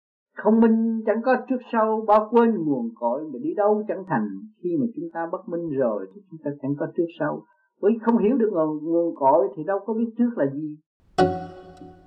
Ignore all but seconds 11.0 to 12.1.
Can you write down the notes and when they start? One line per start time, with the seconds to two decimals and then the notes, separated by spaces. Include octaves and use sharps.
11.19 C#4 F#4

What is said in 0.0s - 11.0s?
Không minh chẳng có trước sau bao quên nguồn cội mà đi đâu chẳng thành. Khi mà chúng ta bất minh rồi thì chúng ta chẳng có trước sau. Bởi không hiểu được nguồn, nguồn cội thì đâu có biết trước là gì.